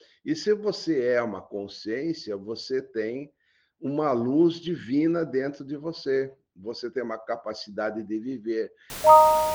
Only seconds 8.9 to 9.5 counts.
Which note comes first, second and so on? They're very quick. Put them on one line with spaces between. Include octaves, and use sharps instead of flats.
D#5 A#5 D#6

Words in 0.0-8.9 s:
E se você é uma consciência, você tem uma luz divina dentro de você você tem uma capacidade de viver.